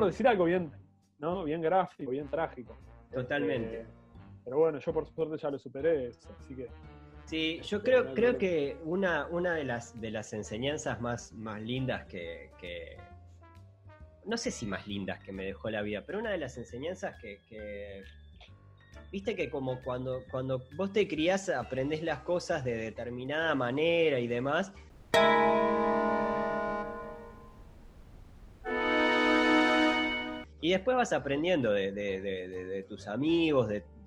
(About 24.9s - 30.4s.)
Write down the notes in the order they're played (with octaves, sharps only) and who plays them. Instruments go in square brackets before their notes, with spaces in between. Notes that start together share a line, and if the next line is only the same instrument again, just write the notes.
[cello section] D3 A3 D5 [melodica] G#3 [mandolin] E4 [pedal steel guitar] A#4 G#5
[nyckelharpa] B3 [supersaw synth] D#4 [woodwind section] F4 A4 [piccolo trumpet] F#5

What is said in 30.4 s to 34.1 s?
y después vas aprendiendo de, tus amigos, de,